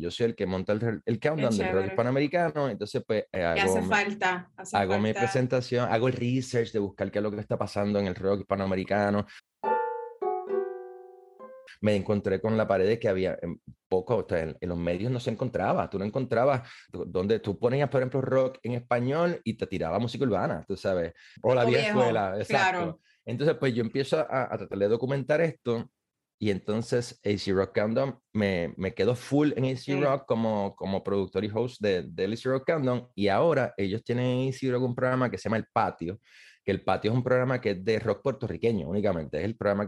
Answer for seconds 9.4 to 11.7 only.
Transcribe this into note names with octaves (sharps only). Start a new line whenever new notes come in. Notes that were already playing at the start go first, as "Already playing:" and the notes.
A#4 B4 D5 A5
F#4 G#4 F#5
F#4 G4 B4
C5